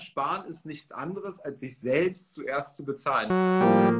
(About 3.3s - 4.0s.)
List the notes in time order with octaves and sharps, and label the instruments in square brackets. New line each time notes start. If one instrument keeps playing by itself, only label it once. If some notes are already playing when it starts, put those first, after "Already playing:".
Already playing: [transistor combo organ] F#3
[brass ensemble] A2 F3 A#3 [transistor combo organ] G3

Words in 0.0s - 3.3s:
Sparen ist nichts anderes, als sich selbst zuerst zu bezahlen.